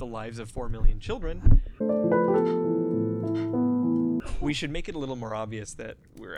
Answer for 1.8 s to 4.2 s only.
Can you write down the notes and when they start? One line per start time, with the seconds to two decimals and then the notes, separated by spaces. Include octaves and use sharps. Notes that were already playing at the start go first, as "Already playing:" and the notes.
Already playing: A3 D4 C5
1.89 D5
2.04 F3
2.12 B4
2.28 G4
2.34 B3 A4
2.64 E3
2.93 A2
3.23 E4
3.53 B3
3.83 E3